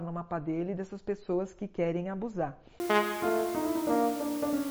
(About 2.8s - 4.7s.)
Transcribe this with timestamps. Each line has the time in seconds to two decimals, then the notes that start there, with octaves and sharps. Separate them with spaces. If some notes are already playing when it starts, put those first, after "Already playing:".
Already playing: F4
2.89 G#3
3.22 A3 F4
3.55 D#4
3.65 E4
3.75 D#4
3.87 A#3 D4
4.20 D4
4.42 D4
4.53 C#4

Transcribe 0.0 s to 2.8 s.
no mapa dele dessas pessoas que querem abusar,